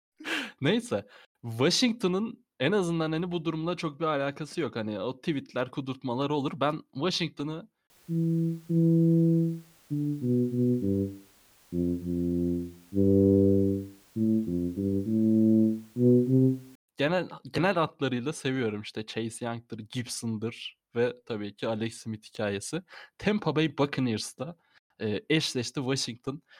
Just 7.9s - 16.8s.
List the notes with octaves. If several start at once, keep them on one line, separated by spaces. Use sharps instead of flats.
E3
E3
D3
B2
B2
G2
F2
F2
G2
A2
F2
G2
A2
B2
C3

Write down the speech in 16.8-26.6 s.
genel genel hatlarıyla seviyorum. İşte Chase Young'dır, Gibson'dır ve tabii ki Alex Smith hikayesi. Tampa Bay Buccaneers'ta e, eşleşti Washington.